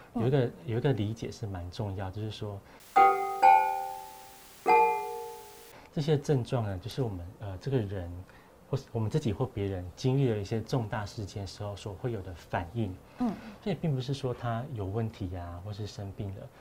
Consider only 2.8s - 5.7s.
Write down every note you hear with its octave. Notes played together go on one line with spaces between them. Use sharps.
G4 A4 B4 F#5 G5 D#6
C5 G5 A5
G#4 A#4 F#5 A5